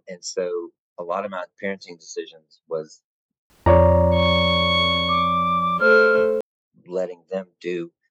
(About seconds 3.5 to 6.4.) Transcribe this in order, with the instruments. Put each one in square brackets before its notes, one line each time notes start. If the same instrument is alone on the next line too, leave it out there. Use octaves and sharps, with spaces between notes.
[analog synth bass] F2 [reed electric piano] C#5 D5 A#5
[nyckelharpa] C#6
[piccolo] D6
[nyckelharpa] A3 C5 [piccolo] F6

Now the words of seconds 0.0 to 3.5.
And so a lot of my parenting decisions was